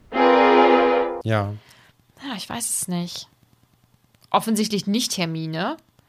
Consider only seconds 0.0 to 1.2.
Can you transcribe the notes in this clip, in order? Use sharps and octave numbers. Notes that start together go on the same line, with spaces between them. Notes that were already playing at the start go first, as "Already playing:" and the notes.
C4 F4 G#4 A#4 B4 D5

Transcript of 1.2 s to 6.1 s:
Ja. Ja, ich weiß es nicht. Offensichtlich nicht Hermine.